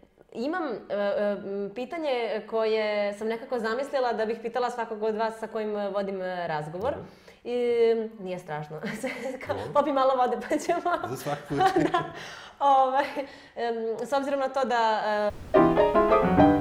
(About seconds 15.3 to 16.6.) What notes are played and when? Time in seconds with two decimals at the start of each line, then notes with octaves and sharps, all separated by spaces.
15.54 E3 B3 E4 F4 G4 D#5
15.76 G#4 D5 D#5 A#5
15.94 G#3 E4 F4 E5
16.08 G#4 A4 C5 E5 D6 D#6
16.22 F2 F#3
16.37 G2 D3 D#4 B4 D#5 G5